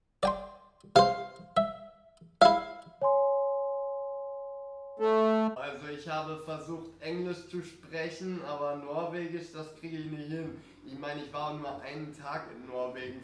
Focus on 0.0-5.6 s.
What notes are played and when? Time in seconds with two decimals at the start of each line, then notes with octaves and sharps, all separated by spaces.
0.23 D5 G5 C6
0.96 C3 C5 F5
1.57 E5
2.42 E4 E5 F5
3.01 C#5 G#5 C6
5.00 A3